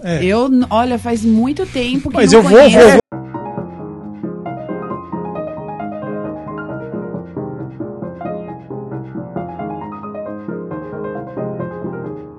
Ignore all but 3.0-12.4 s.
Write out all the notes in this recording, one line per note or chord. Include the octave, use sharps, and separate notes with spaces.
C2
A#2 G#3 A#5
G#5
F2
D#3 G#3
G#2
F3 G#3
C2 F5
D#5
C3 F3 G#3 C5
D#6
F2 C6
F3 G#3 A#5
G#5
D#2 D#5
D#5
D#3 G#3 A#5
G#5
G#2 F5
D#5
D#3 G#3 C5
D#5
D#2 D#5
G#5
D#3 G#3 C6
F6
C2 D#5
A#4
A#2 F3 G#3
A#4
F2
C3 D#3 G#3
C2
A#2 G#3
F2 C5
F5
F3 G#3 D#5
C2 G#5
C3 G#3
C2
A#2 F3
F2 F5
G#5
D#3 G#3 F5
G#5
G#2 A#5
D#6
G#3 D#6
D#5
G#2 C5
F3 G#3 A#4
D#2 C5
G#4
D#3 G#3 A#4
C5
C2 F5
C5
C3 F3 G#3 D#5
F2 C5
G#4
C3 F3 G#3 G#4
A#4
D#2 G#4